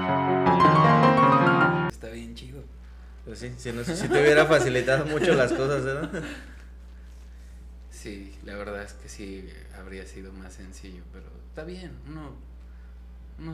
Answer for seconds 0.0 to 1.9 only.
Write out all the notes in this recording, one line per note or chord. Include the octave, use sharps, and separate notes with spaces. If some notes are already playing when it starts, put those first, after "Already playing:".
Already playing: F#2 F#5
C#3
F#3
F2 G#5
C6
D#3
C#6
A#3
C6
C4 C6
C#6
C#3
D#6
F3
F6
D#2 F6